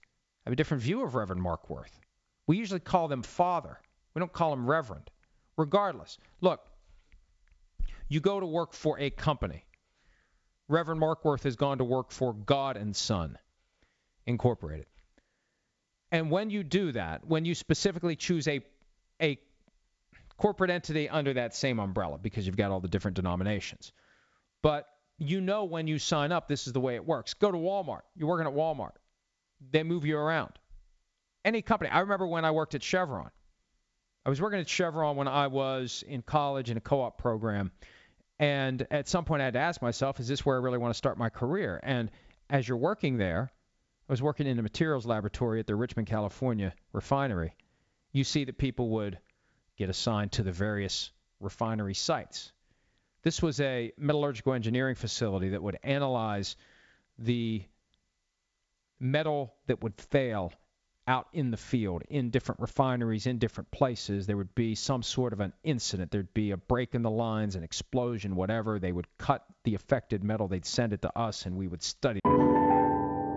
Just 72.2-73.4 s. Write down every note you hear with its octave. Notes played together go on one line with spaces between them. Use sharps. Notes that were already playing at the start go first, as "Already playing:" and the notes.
E2 C#3 F#3 B3 D4 B5
A5
A5
G5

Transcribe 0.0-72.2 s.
I have a different view of Reverend Markworth. We usually call them father. We don't call him reverend. Regardless, look, you go to work for a company. Reverend Markworth has gone to work for God and Son Incorporated. And when you do that, when you specifically choose a a corporate entity under that same umbrella, because you've got all the different denominations, but you know when you sign up, this is the way it works. Go to Walmart. You're working at Walmart. They move you around. Any company. I remember when I worked at Chevron. I was working at Chevron when I was in college in a co op program. And at some point, I had to ask myself, is this where I really want to start my career? And as you're working there, I was working in a materials laboratory at the Richmond, California refinery. You see that people would get assigned to the various refinery sites. This was a metallurgical engineering facility that would analyze the metal that would fail out in the field, in different refineries, in different places. There would be some sort of an incident. There'd be a break in the lines, an explosion, whatever. They would cut the affected metal. They'd send it to us, and we would study.